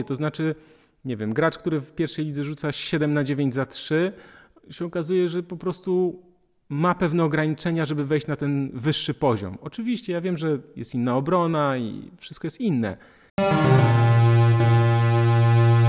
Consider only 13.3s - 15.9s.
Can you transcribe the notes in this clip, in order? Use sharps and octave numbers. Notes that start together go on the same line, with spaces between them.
G3
D#3
C3
A#2
A#2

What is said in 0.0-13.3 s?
To znaczy, nie wiem, gracz, który w pierwszej lidze rzuca 7 na 9 za 3, się okazuje, że po prostu ma pewne ograniczenia, żeby wejść na ten wyższy poziom. Oczywiście ja wiem, że jest inna obrona i wszystko jest inne,